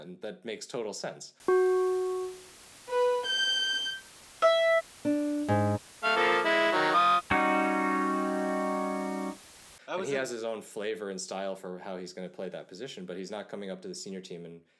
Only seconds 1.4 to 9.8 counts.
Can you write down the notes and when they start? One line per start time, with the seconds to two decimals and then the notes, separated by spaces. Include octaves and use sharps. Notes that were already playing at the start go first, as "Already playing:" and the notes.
1.48 F#4
2.92 B4
3.26 G6
4.42 E5
5.05 D4
5.48 G#2
6.04 A3 F5
6.16 F3 A#3 A4
6.45 G#3 E4
6.72 D#3 F#3
6.94 F4 D#6
7.31 G3 C#4 D#4 F#4